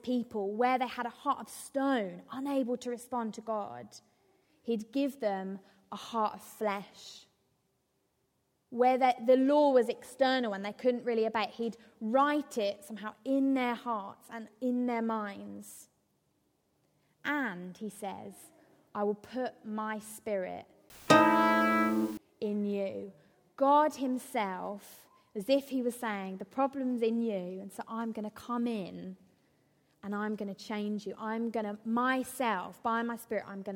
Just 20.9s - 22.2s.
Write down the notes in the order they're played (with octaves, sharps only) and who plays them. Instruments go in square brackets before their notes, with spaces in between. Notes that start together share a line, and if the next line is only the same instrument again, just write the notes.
[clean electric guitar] A2 C5 A5 [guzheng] D#4 [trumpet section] E4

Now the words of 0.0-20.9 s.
people where they had a heart of stone, unable to respond to God. He'd give them a heart of flesh. Where the, the law was external and they couldn't really obey it, he'd write it somehow in their hearts and in their minds. And, he says, I will put my spirit